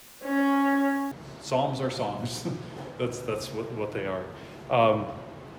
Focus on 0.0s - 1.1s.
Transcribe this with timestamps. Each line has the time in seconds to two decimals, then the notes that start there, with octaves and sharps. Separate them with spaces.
0.24 C#4